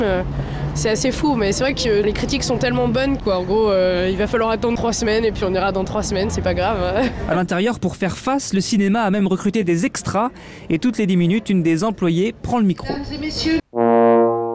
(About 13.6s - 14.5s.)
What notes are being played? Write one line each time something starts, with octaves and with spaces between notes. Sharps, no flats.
A#2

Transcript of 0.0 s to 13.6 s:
euh, c'est assez fou. Mais c'est vrai que les critiques sont tellement bonnes quoi. En gros, euh, il va falloir attendre trois semaines et puis on ira dans trois semaines, c'est pas grave. À l'intérieur, pour faire face, le cinéma a même recruté des extras et toutes les 10 minutes, une des employées prend le micro. Mesdames et messieurs,